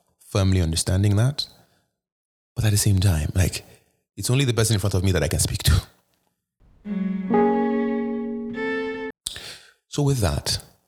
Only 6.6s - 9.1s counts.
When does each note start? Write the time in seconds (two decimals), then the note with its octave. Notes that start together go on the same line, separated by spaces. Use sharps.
6.84 F#3 G#3
7.31 A#3 C#4 G#4
8.52 C4 A4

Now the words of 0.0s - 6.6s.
firmly understanding that. But at the same time, like, it's only the person in front of me that I can speak to.